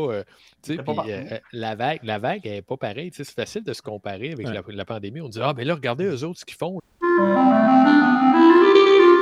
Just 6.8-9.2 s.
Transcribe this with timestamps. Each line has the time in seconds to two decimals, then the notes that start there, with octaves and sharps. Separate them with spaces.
7.03 F4
7.19 G3
7.36 C4
7.52 A3
7.68 C4
7.85 D4
8.01 B3
8.16 C4
8.33 E4
8.50 F4
8.61 G4
8.75 G4
8.86 G4
8.99 F4